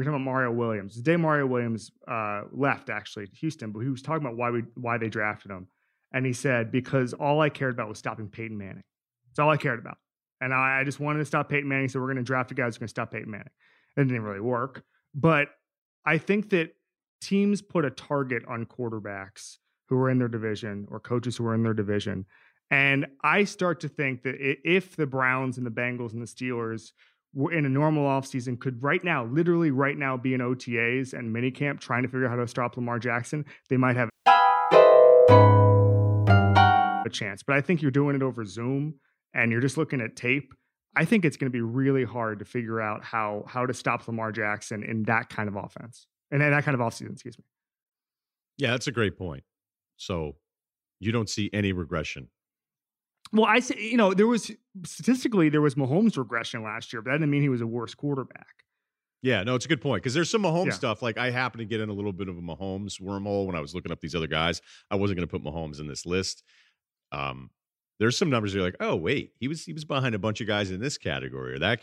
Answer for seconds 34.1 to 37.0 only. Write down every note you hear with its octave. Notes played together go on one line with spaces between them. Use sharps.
F5 G5 G#5 B5 D#6 E6
G4 A4 B4 C5 D#5 E5
G#2 B3 C#4 B5 C#7
G2 F5
F#5 G5 A#5 C#6 F6